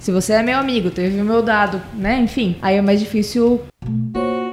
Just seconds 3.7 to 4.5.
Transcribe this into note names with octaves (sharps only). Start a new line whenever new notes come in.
B2 A3
A#3 F4 F#4 C5 C#5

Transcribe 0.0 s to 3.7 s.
Se você é meu amigo, teve o meu dado, né, enfim, aí é mais difícil